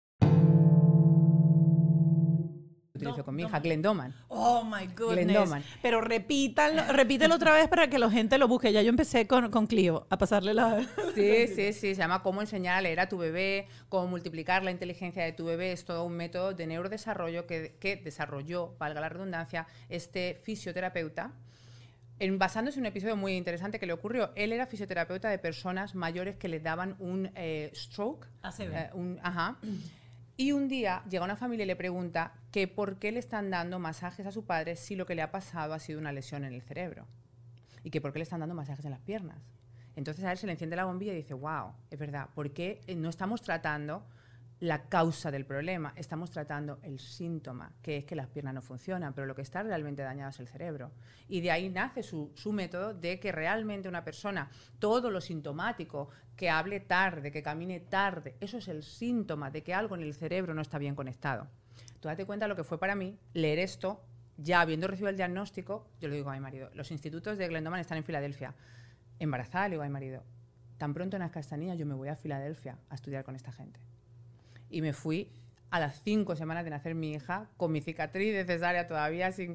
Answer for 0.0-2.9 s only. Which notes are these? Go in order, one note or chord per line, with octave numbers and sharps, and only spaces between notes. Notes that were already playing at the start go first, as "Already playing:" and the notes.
A2 D3 E3 F3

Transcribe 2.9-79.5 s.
utilizo No, con mi hija, Doman. Glenn Doman. Oh my goodness. Glendoman. Pero repítalo, repítelo otra vez para que la gente lo busque. Ya yo empecé con, con Clio a pasarle la. Sí, sí, sí, se llama Cómo enseñar a leer a tu bebé, cómo multiplicar la inteligencia de tu bebé. Es todo un método de neurodesarrollo que, que desarrolló, valga la redundancia, este fisioterapeuta. En, basándose en un episodio muy interesante que le ocurrió. Él era fisioterapeuta de personas mayores que le daban un eh, stroke. ACV. eh, un- ajá. Y un día llega una familia y le pregunta que por qué le están dando masajes a su padre si lo que le ha pasado ha sido una lesión en el cerebro. Y que por qué le están dando masajes en las piernas. Entonces a él se le enciende la bombilla y dice, wow, es verdad, ¿por qué no estamos tratando la causa del problema? Estamos tratando el síntoma, que es que las piernas no funcionan, pero lo que está realmente dañado es el cerebro. Y de ahí nace su, su método de que realmente una persona, todo lo sintomático, que hable tarde, que camine tarde, eso es el síntoma de que algo en el cerebro no está bien conectado. Tú date cuenta lo que fue para mí leer esto, ya habiendo recibido el diagnóstico, yo le digo a mi marido, los institutos de Glendoman están en Filadelfia. Embarazada, le digo a mi marido, tan pronto nazca esta niña, yo me voy a Filadelfia a estudiar con esta gente. Y me fui a las cinco semanas de nacer mi hija, con mi cicatriz de cesárea todavía sin